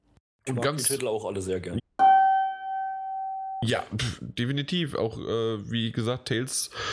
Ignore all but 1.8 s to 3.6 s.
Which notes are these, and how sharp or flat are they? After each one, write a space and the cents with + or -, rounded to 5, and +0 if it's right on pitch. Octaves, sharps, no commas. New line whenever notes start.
G5 -30